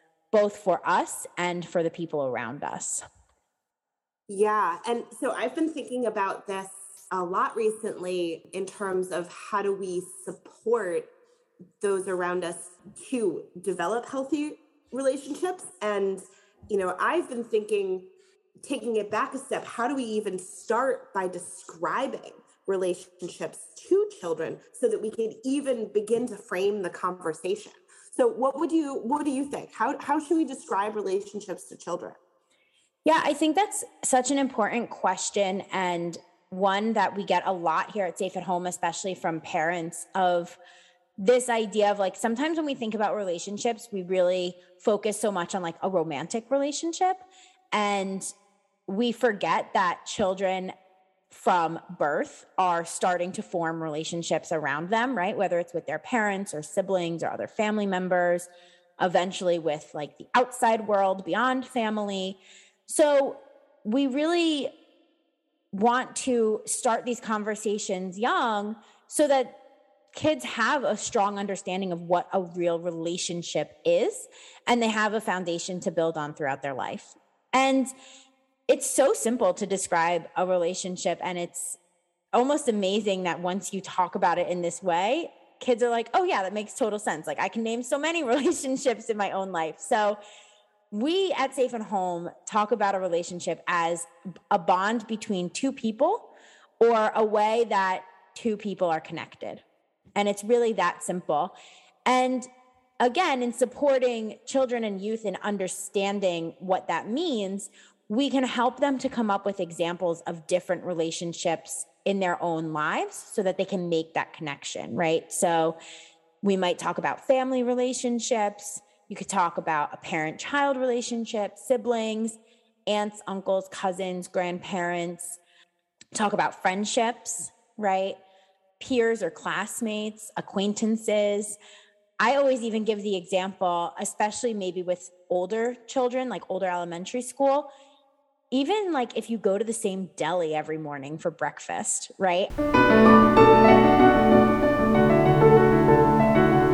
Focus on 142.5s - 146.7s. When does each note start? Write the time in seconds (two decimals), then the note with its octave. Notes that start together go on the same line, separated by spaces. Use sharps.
142.58 D4
142.74 B2 B4 B5
142.90 A3
143.05 B2 D5 D6
143.21 D4
143.37 B2 A4 A5
143.53 A3
143.64 E5
143.68 B2 F#4 F#5
143.84 D4
143.99 B2 F#4 F#5
144.15 A3
144.31 B2 D5
144.47 D4
144.63 B2 D5
144.79 A3
144.94 D3 F#4 F#5
145.10 E4 E5
145.25 D3 F#4 F#5
145.41 A3 A4 A5
145.56 D3 F#4 F#5
145.72 E4
145.88 D3 A4 A5
146.04 A3
146.19 D3 E5
146.35 E4 F#4 F#5
146.51 D3 F#4 F#5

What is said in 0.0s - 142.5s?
both for us and for the people around us. Yeah. And so I've been thinking about this a lot recently in terms of how do we support those around us to develop healthy relationships. And you know i've been thinking taking it back a step how do we even start by describing relationships to children so that we can even begin to frame the conversation? So what would you what do you think? How, how should we describe relationships to children? Yeah i think that's such an important question. And one that we get a lot here at Safe at Home, especially from parents, of this idea of like sometimes when we think about relationships, we really focus so much on like a romantic relationship. And we forget that children from birth are starting to form relationships around them, right? Whether it's with their parents or siblings or other family members, eventually with like the outside world beyond family. So we really want to start these conversations young so that kids have a strong understanding of what a real relationship is and they have a foundation to build on throughout their life. And it's so simple to describe a relationship and it's almost amazing that once you talk about it in this way, kids are like, "Oh yeah, that makes total sense." Like I can name so many relationships in my own life. So we at Safe at Home talk about a relationship as a bond between two people or a way that two people are connected. And it's really that simple. And again, in supporting children and youth in understanding what that means, we can help them to come up with examples of different relationships in their own lives so that they can make that connection, right? So we might talk about family relationships. You could talk about a parent child relationship, siblings, aunts, uncles, cousins, grandparents. Talk about friendships, right? Peers or classmates, acquaintances. I always even give the example, especially maybe with older children, like older elementary school even like if you go to the same deli every morning for breakfast, right?